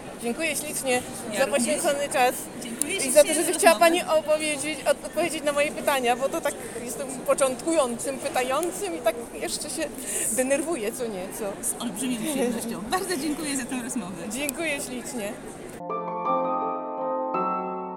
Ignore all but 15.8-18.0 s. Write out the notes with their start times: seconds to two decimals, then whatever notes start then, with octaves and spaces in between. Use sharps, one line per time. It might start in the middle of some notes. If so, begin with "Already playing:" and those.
Already playing: F3 D4 F4
15.89 A3 D6
16.08 C#6
16.25 C4 D#4 D6
16.44 D#6
16.62 A3
16.97 C4 D#4
17.34 F#3 E6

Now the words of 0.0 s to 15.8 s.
Dziękuję ślicznie za poświęcony czas Dziękuję i za to, że zechciała Pani opowiedzieć, od, odpowiedzieć na moje pytania, bo to tak jestem początkującym, pytającym i tak jeszcze się denerwuję co nieco. Z olbrzymią przyjemnością. Bardzo dziękuję za tę rozmowę. Dziękuję ślicznie.